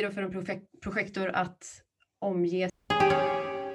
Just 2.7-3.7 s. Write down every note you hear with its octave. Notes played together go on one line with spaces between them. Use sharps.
G#4
G4
C#4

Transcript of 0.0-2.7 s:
for för en projek- projektor att omge